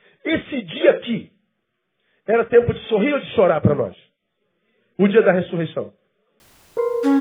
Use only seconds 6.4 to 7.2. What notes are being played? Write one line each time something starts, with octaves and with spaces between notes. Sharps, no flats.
A#4 B4 C6
C#4